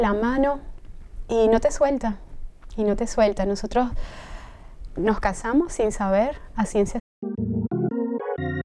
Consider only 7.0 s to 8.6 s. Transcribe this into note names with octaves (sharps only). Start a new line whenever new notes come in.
G#3 A#3 G4
E2 A2 G3 A3 A#3
C3 E3 G#3 F4 F#4
A#3 C4 A#4
G#4 A#4 B4 C#5 F#5 G#5
F2 D3 C4 F#4 F5 A#6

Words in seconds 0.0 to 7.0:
la mano y no te suelta. Y no te suelta. Nosotros nos casamos sin saber a ciencia